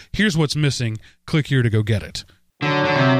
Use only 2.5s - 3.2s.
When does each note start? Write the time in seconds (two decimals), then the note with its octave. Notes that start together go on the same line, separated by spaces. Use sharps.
2.62 D3 F#3
2.85 D3
2.96 C3